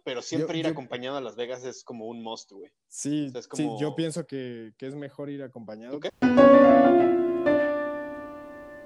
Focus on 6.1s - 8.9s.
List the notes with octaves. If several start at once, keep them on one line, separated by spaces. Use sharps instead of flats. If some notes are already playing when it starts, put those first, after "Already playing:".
B3 B4
C#4 C#5
D4 D5
F5
E4 E5
F4 F5
E4 E5
D4 D5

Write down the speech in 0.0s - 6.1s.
pero siempre Yo- ir yo- acompañado a Las Vegas es como un must, güey. Sí, O sea, es sí, yo pienso que, que es mejor ir acompañado ¿Tú qué?